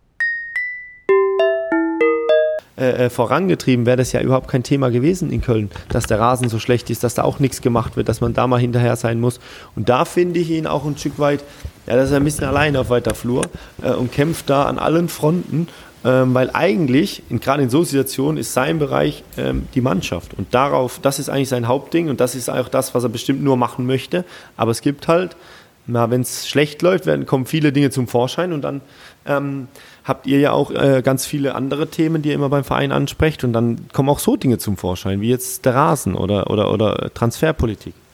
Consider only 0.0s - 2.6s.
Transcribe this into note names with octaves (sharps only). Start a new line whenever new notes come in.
A#6
B6
G4
E5
E4
A#4
D#5